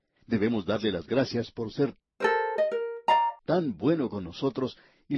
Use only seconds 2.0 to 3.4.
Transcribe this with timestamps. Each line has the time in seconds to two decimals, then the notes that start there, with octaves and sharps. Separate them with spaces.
2.20 A4 A#4 C5
2.58 D#5
2.72 A#4
3.08 D5 F5 A#5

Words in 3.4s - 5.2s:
tan bueno con nosotros y